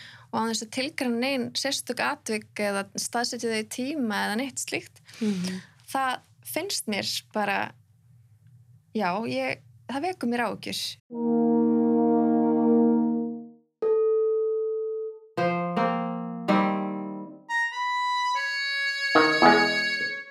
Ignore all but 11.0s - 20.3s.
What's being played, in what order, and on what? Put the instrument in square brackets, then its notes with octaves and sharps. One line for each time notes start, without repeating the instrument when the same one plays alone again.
[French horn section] D#3 A#3
[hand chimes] A4
[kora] F3 C5
A#3 C4
D#3 G3 C4 E4
[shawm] A#5
B5
C#5
[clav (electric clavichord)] D#3
E2 G#3